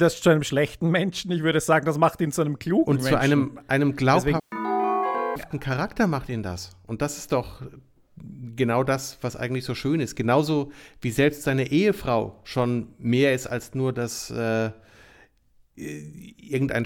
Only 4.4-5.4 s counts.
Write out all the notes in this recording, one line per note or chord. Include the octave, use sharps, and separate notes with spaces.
A3 E4 B5 D#6 A6 C#7
G4 F#5 G#5
F4 F5 C#6
C5 G#5 B5 C6 G#6 C7
B3 A4 B4 F5 C6 G6